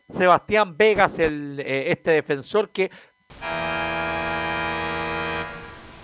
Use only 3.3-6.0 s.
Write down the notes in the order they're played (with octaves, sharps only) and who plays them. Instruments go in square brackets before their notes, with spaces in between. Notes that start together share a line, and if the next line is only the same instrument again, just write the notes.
[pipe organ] E2 A#3 E4 A#4 G5 G#5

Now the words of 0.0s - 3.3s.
Sebastián Vegas, eh, este defensor que